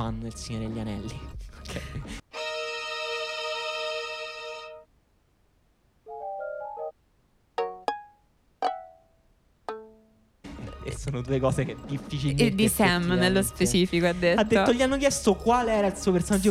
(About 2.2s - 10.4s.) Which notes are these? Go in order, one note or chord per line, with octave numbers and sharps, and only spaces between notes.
A#4 D#5 E6
A4 F5 G#5
D5 G5
C5 D5 D#5 F6
G#5 A5
A#4 C#5 D#5 G5 D#6
F#3 A#4 C#5
G#5
E5 F#5 G5
A3